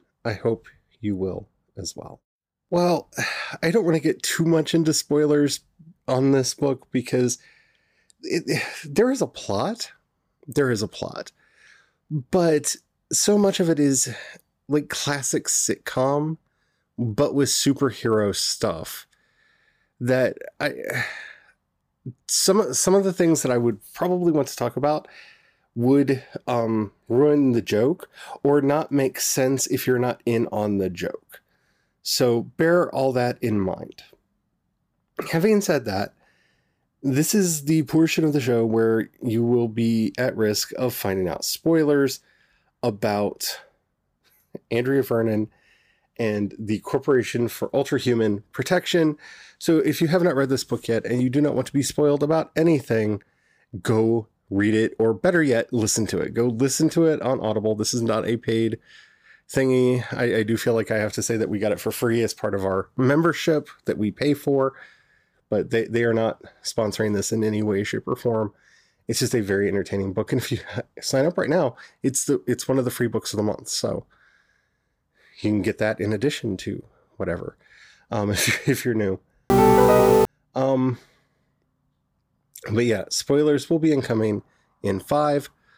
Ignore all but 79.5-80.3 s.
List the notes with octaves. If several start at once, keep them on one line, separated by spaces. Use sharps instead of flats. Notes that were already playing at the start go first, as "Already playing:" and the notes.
Already playing: C2 B2 G3 G4
A4
B4
D#5
G4
A4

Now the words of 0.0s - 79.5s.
I hope you will as well. Well, I don't want to get too much into spoilers on this book because it, there is a plot. There is a plot. But so much of it is like classic sitcom, but with superhero stuff that I some some of the things that I would probably want to talk about would um, ruin the joke or not make sense if you're not in on the joke. So bear all that in mind. Having said that, this is the portion of the show where you will be at risk of finding out spoilers about Andrea Vernon and the Corporation for Ultrahuman Protection. So if you have not read this book yet and you do not want to be spoiled about anything, go read it, or better yet, listen to it. Go listen to it on Audible. This is not a paid thingy. I, I do feel like I have to say that we got it for free as part of our membership that we pay for but they, they are not sponsoring this in any way, shape, or form. It's just a very entertaining book, and if you sign up right now, it's the it's one of the free books of the month. So you can get that in addition to whatever, um, if if you're new.